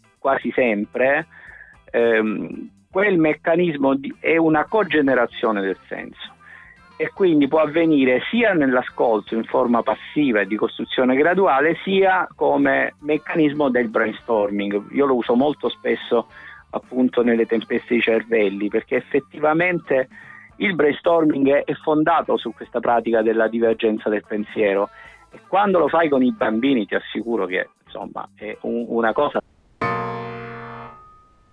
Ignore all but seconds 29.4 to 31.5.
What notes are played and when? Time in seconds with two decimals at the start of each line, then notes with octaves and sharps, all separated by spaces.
29.81 B1 A#3 C6 D#6 A6 C#7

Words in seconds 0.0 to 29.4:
quasi sempre, ehm, quel meccanismo di, è una cogenerazione del senso e quindi può avvenire sia nell'ascolto in forma passiva e di costruzione graduale sia come meccanismo del brainstorming. Io lo uso molto spesso appunto nelle tempeste di cervelli perché effettivamente il brainstorming è fondato su questa pratica della divergenza del pensiero e quando lo fai con i bambini ti assicuro che insomma è un, una cosa